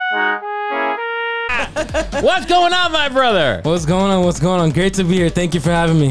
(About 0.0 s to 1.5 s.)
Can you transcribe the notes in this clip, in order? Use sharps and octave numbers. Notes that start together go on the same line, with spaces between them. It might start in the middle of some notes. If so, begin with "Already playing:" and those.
Already playing: F#5
G#3 D#4 F#4
G#4
A#3 C#4 E4
A#4